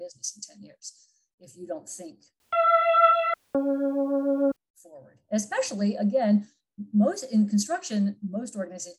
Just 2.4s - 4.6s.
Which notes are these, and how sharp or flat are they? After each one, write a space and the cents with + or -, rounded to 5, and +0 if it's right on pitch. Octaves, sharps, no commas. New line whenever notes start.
E5 +25
C#4 +0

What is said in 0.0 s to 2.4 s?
business in ten years if you don't think